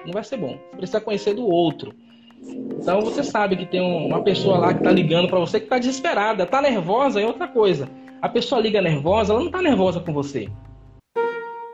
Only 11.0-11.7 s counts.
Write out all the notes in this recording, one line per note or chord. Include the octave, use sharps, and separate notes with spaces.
A#4